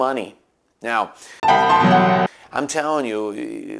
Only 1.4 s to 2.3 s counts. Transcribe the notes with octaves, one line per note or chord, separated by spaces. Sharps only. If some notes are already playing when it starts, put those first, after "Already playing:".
A5
C2 G5 B5
A5 C6
B2 F#3
F#5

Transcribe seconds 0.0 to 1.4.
money. Now,